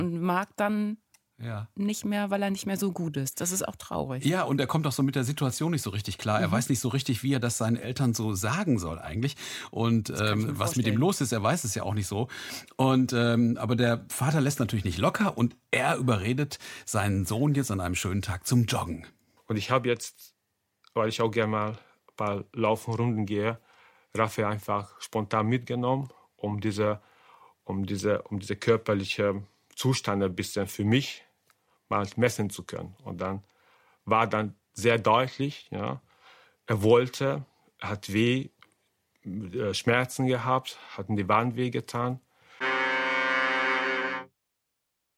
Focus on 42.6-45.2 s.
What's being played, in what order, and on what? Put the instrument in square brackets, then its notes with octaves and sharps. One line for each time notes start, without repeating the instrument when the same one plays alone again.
[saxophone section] F#2 C3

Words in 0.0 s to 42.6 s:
und mag dann ja. nicht mehr, weil er nicht mehr so gut ist. Das ist auch traurig. Ja, und er kommt auch so mit der Situation nicht so richtig klar. Mhm. Er weiß nicht so richtig, wie er das seinen Eltern so sagen soll eigentlich. Und ähm, was mit ihm los ist, er weiß es ja auch nicht so. Und ähm, aber der Vater lässt natürlich nicht locker und er überredet seinen Sohn jetzt an einem schönen Tag zum Joggen. Und ich habe jetzt, weil ich auch gerne mal ein paar Laufen, Runden gehe, Raphael einfach spontan mitgenommen, um diese, um diese, um diese körperliche Zustand ein bisschen für mich mal messen zu können. Und dann war dann sehr deutlich, ja, er wollte, hat weh, äh, Schmerzen gehabt, hat in die Wand weh getan.